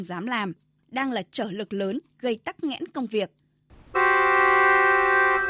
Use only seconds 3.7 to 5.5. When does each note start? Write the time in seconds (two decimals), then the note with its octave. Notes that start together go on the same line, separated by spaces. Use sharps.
3.95 F#4 G4 C5 E6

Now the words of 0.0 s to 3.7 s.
dám làm, đang là trở lực lớn gây tắc nghẽn công việc.